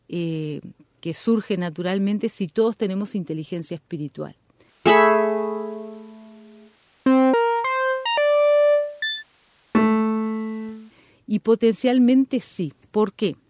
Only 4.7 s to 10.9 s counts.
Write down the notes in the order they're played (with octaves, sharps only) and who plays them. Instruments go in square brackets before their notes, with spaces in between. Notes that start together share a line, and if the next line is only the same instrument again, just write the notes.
[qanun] A3 G#4 E5 B5
[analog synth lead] C4
A#4
C5
A#5
D5
A6
[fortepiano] A3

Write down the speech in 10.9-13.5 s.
Y potencialmente sí. ¿Por qué?